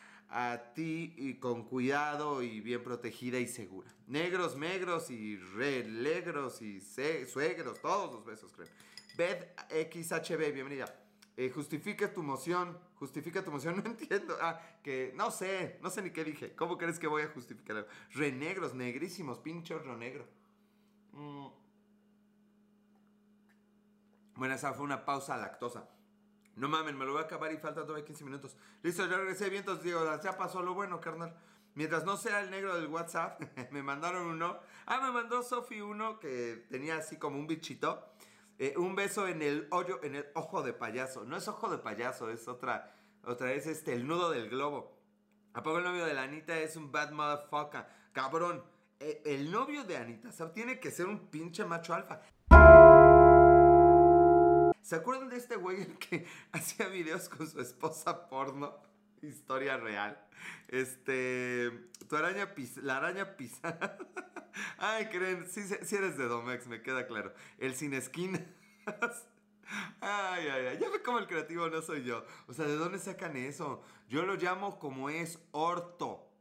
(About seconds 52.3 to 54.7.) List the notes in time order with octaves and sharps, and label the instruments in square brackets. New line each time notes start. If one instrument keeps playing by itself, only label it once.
[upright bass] D2 [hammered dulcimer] E4 F4 G#4